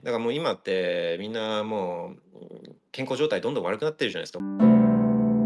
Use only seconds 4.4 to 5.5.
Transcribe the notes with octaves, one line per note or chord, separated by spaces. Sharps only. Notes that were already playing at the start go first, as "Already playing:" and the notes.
Already playing: G3 D4
D2 C3 E3 A3 C4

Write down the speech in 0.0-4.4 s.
だからもう今ってみんなもう健康状態どんどん悪くなってるじゃないですか。